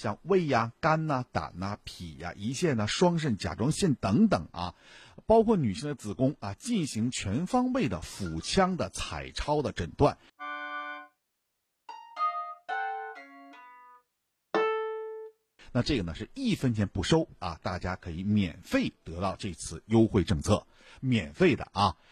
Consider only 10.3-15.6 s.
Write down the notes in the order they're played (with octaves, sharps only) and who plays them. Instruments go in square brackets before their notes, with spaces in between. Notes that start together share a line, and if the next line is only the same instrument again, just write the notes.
[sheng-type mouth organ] D4 F#5 C6 D6 G6
[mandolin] A#5
D#5 F5 D#6
A4 C5 F#5 G5
C#4 F5
B3
[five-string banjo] A4